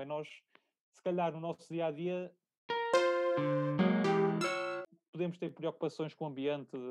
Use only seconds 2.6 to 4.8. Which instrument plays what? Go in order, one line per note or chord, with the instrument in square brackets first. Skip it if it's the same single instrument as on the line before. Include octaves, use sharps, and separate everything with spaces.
[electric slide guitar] A#4
[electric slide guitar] F4 [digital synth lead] C5
[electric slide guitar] D3
[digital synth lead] F#3 [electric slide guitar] G#3 A#3
[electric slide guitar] E3 G#3 [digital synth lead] G4
[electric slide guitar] F4 C#5 [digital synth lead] E6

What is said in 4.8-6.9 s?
podemos ter preocupações com o ambiente